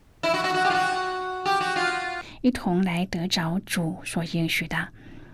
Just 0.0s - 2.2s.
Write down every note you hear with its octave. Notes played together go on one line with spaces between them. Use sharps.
E4
F#4
F#4
F#4
G4
F4
F#4
G4
F#4
F4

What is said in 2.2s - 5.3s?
一同来得着主所应许的。